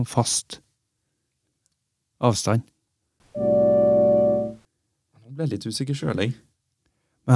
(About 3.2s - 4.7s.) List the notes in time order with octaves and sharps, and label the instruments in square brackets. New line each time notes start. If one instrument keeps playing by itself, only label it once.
[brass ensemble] C2 A2 F#4 D5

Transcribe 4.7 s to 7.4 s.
Nå ble jeg litt usikker sjøl, jeg. Men